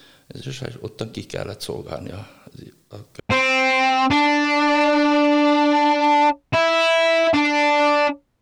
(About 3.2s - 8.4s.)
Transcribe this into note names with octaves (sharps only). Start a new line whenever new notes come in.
C4
D4
E4
D4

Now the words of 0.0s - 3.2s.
és ottan ki kellett szolgálni az,